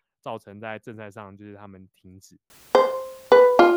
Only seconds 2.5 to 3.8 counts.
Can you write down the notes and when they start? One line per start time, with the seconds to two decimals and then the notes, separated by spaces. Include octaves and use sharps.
2.75 C5
3.32 B4
3.59 F4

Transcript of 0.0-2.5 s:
造成在正赛上就是他们停止。